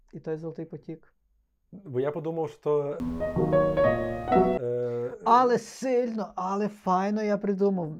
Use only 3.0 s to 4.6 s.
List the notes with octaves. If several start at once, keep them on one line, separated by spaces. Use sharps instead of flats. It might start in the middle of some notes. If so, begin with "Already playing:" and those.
Already playing: E2
D#5
D#3 F#3 A#3
C#5
C#5
A#2 D#5
F#5
F#3 B3 E5